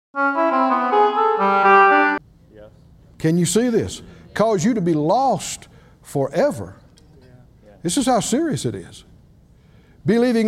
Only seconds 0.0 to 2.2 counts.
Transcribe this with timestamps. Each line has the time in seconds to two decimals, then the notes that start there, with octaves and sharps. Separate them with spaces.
0.16 C#4
0.36 E4
0.52 C4
0.70 B3
0.92 G#4
1.17 A4
1.39 G3
1.64 G4
1.91 D4